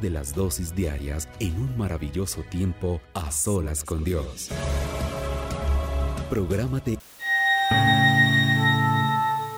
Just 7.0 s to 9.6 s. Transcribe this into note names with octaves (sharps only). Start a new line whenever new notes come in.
G5 A#6
A2 C#3
A4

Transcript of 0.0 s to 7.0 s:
de las dosis diarias en un maravilloso tiempo a solas con Dios. Prográmate